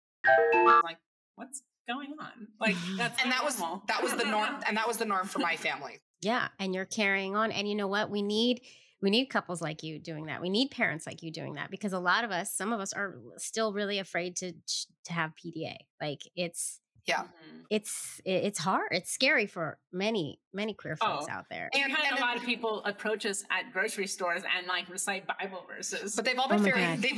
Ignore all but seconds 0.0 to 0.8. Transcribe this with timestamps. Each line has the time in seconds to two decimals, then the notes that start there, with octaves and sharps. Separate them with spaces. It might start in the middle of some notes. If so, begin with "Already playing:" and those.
0.24 E5 G5 G6 G#6 A#6
0.38 A#4
0.52 F4 A5 E7
0.66 D6 E6 F6 G#6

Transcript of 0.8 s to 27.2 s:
like, "What's going on?" Like that's And not that was that was the norm, and that was the norm for my family. Yeah, and you're carrying on. And you know what? We need we need couples like you doing that. We need parents like you doing that because a lot of us, some of us, are still really afraid to to have PDA. Like it's Yeah. Mhm. it's it's hard. It's scary for many many queer folks Oh. out there. We've And- had and a lot of people approach us at grocery stores and like recite Bible verses. But they've all been Oh very God. they've